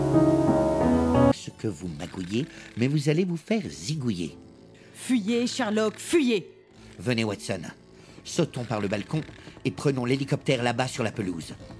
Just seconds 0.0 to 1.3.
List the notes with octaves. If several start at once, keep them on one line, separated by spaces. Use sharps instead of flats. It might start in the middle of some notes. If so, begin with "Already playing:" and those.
Already playing: C#2 C#3 C#4 D#4 E4 F#4
E3 D#4
C#2 C#4
E2 B3
B2 C#4